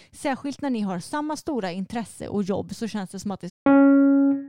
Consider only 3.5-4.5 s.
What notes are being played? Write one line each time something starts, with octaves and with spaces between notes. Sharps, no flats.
C#4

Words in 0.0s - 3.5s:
Särskilt när ni har samma stora intresse och jobb så känns det som att det